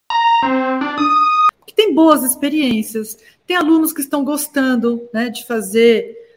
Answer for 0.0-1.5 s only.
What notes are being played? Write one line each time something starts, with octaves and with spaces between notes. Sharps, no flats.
A#5
C4
D4
D#6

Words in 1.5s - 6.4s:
que tem boas experiências, tem alunos que estão gostando né, de fazer